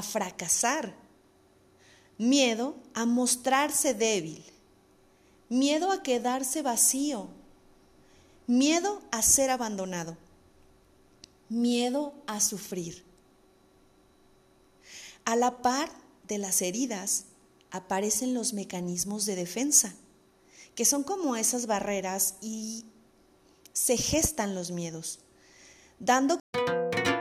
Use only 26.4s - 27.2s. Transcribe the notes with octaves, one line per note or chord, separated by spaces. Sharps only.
B3 B4
F3
A#2 F#4
D4 E4 F4 B4